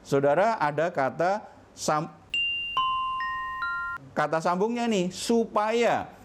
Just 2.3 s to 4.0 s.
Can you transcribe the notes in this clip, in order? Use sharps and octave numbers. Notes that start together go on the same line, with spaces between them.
F7
C6
A#6
F6